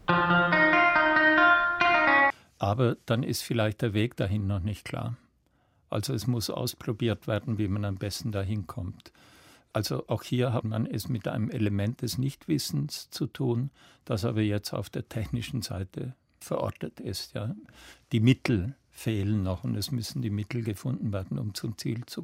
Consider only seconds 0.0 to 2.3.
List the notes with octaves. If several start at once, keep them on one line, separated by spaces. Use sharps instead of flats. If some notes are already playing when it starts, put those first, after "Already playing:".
F3
F3
D#4
F4
D#4
D#4
F4
F4
D#4
C#4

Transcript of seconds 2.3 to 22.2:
Aber dann ist vielleicht der Weg dahin noch nicht klar. Also es muss ausprobiert werden, wie man am besten dahin kommt. Also auch hier hat man es mit einem Element des Nichtwissens zu tun, das aber jetzt auf der technischen Seite verortet ist. Ja. Die Mittel fehlen noch und es müssen die Mittel gefunden werden, um zum Ziel zu